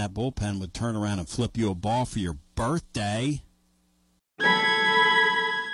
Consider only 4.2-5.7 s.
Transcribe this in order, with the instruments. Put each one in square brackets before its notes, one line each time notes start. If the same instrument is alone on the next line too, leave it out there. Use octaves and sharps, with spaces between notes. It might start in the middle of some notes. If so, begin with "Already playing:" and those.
[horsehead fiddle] A4 B5 [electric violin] G#6